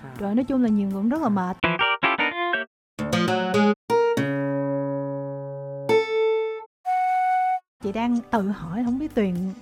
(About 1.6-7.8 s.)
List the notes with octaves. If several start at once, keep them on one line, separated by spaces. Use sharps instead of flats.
E3 F3 E4
G4 A#4 D5
C#4 E4 F4 G4 A4
B3 D4 D#4 A#4
F4
A#3 G4 C#5 E5 G6
D2
F3
F#3
G#3
A#4
C#3
A4
F#5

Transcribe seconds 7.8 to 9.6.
Chị đang tự hỏi không biết tuyền